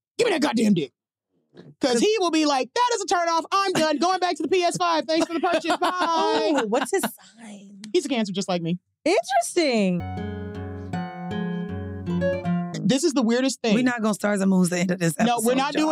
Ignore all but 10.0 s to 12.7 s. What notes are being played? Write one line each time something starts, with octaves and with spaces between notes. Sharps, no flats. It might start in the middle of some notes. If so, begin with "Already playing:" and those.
Already playing: F#2 F#5
G#3
F#2
F3 F#5
G#3
F#2
F3 B4
C#5
D5
F3 F5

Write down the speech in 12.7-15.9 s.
This is the weirdest thing. We're not gonna stars and moons the end of this episode. No, we're not y'all.